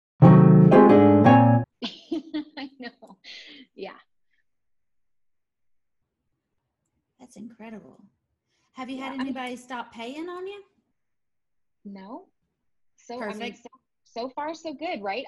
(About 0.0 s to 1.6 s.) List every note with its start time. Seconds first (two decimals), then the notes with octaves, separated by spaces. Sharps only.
0.22 C3 D#3 F#3 A3
0.71 G#3 A3 C4 F4 G4 D#5
0.89 G#2 G#3 A3 D4 G#4
1.24 A#2 A#3 C4 C#5 G#5